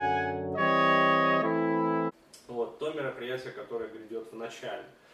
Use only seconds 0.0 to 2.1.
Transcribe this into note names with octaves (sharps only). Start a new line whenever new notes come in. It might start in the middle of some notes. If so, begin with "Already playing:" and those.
Already playing: F#2 D3 F#3 F#5 G#5
E3 G3 C4 C#5 D#5
E3 A3 C4 E4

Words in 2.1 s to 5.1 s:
вот то мероприятие, которое грядет в начале,